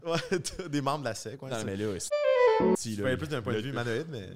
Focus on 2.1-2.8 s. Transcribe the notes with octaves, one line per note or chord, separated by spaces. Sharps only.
D5
C5
B4
A4
F#3 A3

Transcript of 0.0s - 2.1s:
Ouais, des membres de la SEC. Ouais, Non, mais là,